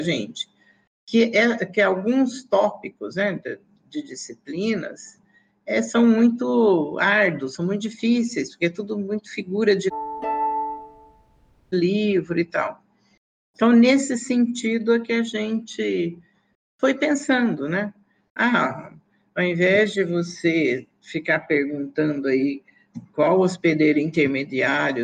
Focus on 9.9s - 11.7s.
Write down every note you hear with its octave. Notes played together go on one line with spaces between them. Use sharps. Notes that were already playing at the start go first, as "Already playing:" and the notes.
Already playing: D4 A4 E5 A5
D4 A4 E5 A5